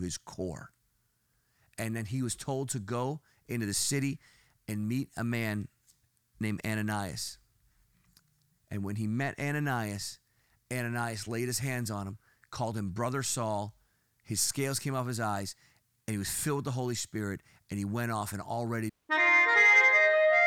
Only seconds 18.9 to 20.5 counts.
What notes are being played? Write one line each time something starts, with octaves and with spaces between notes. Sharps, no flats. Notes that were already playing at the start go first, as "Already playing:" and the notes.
D#4
F4
A#4
G#4
C5
D#5
D#5
F5